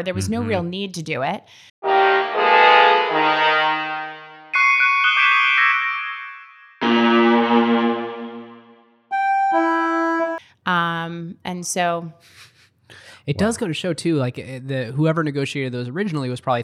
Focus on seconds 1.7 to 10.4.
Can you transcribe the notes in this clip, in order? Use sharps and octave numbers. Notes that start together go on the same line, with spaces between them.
A2 D#3 G3 A#3 G4
F3 G#3 A#3 G#4 A4 B4
D#3
C#6 F#6 C7 C#7 D#7
F#6 D7
D#6 F#6 D7 E7 G7
D6 G6 G#6 B6 D7 E7
D#6
E6 G#6 A#6 D7 D#7
A#2
G5
E4